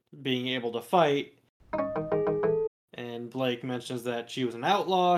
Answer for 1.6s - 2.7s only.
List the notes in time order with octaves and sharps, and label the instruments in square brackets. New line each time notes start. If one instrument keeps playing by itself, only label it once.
[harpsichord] D#4
[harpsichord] C#4 [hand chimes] D#5
[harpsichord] D#3
[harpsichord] D#3 [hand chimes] G#4
[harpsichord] D#3
[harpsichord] E3 [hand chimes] A4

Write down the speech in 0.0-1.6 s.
being able to fight.